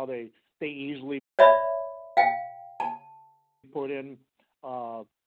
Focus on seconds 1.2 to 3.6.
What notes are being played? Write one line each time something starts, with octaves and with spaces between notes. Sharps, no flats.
C#5 D5 E5 B5
F5 G5
A5